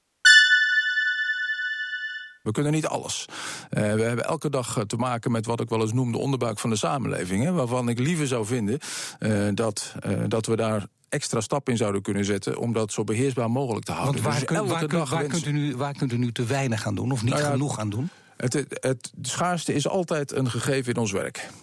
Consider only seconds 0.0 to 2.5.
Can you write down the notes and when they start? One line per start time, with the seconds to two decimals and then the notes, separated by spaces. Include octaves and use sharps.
0.25 F#6 A6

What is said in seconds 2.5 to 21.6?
We kunnen niet alles. we hebben elke dag te maken met wat ik wel eens noem de onderbuik van de samenleving. Hè, waarvan ik liever zou vinden dat, dat we daar extra stap in zouden kunnen zetten om dat zo beheersbaar mogelijk te houden. Want waar, dus waar, kun, waar, kunt u nu, waar kunt u nu te weinig gaan doen of niet nou ja, genoeg aan doen? Het, het, schaarste is altijd een gegeven in ons werk.